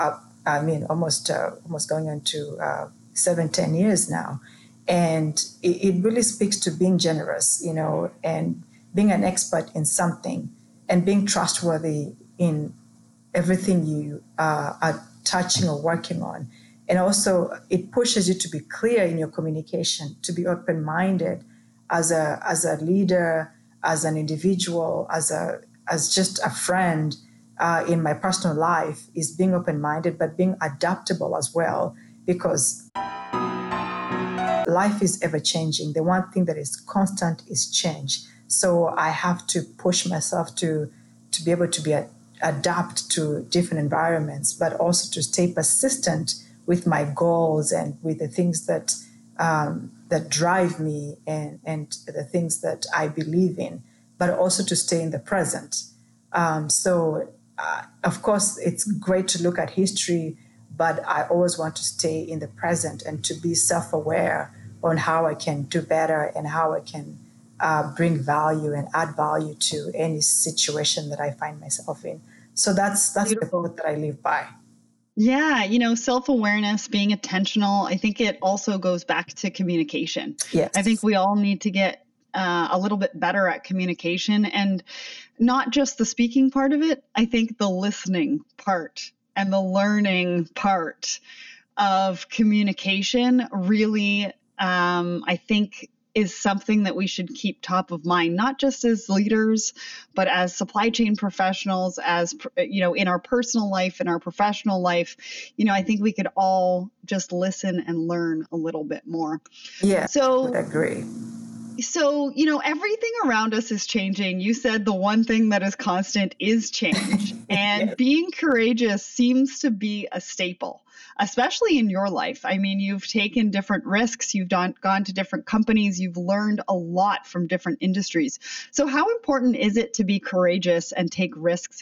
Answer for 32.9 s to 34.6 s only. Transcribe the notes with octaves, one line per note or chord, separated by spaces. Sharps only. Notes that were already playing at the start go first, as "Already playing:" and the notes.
B1 G5 B5
B2 F#3 B5 D#6
B1 A5 C6
B2 F#3
F#5
E5